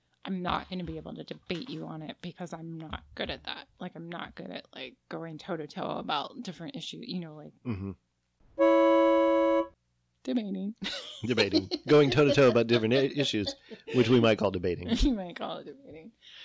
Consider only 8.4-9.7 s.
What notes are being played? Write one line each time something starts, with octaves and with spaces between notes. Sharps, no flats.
E4 C#5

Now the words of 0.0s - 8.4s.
I'm not going to be able to debate you on it because I'm not good at that. Like, I'm not good at like going toe to toe about different issues, you know, like hmm